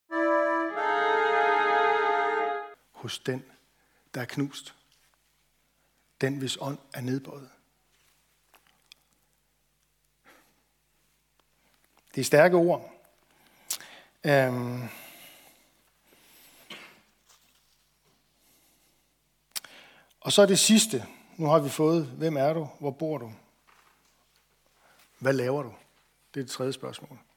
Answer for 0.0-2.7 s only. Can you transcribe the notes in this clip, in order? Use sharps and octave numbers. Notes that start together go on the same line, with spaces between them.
E4 D5
D#4 G#4 A4 F5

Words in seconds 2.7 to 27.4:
hos den, der er knust. Den, hvis ånd er nedbøjet. Det er stærke ord. Øhm, Og så det sidste. Nu har vi fået, hvem er du? Hvor bor du? Hvad laver du? Det er det tredje spørgsmål.